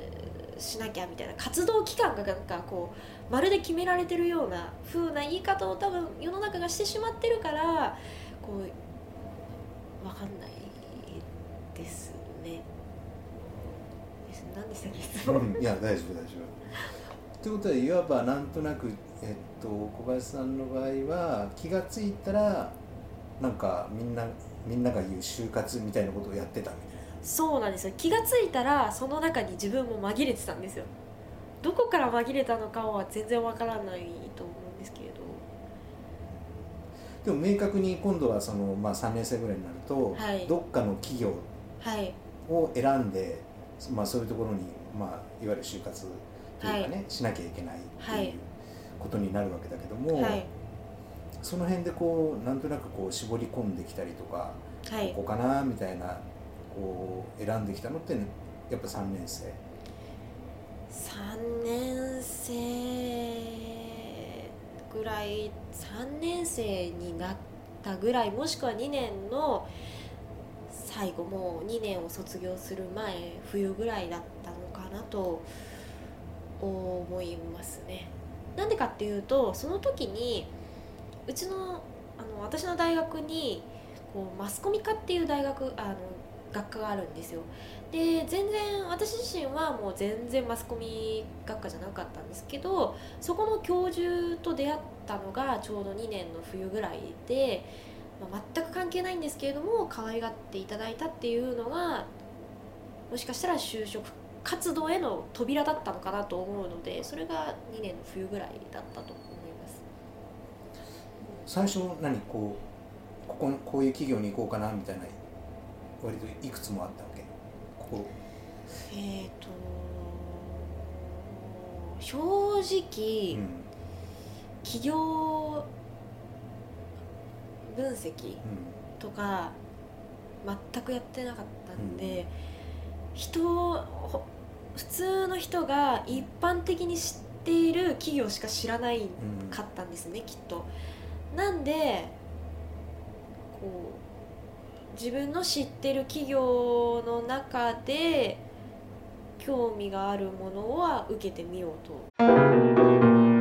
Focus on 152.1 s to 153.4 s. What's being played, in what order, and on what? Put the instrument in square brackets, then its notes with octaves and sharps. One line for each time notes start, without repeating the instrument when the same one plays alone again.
[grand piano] A#3
[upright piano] E4 G4 B4
[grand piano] C#3
[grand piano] B2 [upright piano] A#3
[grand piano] B2 [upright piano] E4 G4 B4
[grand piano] A#2 [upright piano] A#3